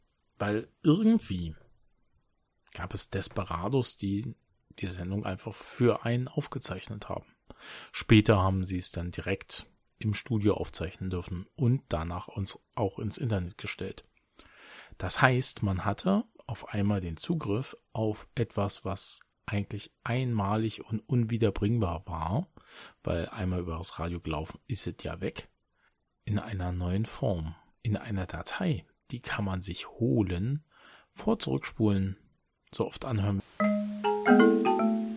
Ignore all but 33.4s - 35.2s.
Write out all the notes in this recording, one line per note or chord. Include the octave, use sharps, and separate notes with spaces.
G#3 D#5
G#4 G#5 A#5
G#3 A#3 B3 G#4 F5
E4 A4
F#4 G5 A5
A3